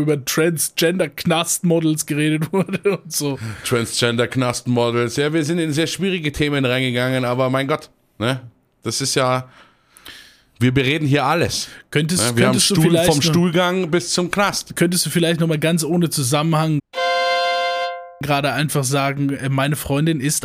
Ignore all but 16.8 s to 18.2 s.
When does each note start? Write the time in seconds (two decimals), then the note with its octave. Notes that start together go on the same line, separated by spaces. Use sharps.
16.95 C5 F5